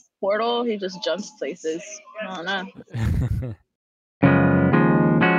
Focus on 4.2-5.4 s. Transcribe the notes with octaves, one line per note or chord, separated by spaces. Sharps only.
F#2 C#3 F3 G#3 B3
D#2 C#3 F3 G#3
F3 G#3 C#4 F#4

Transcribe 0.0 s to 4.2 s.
portal. He just jumps places. I don't know.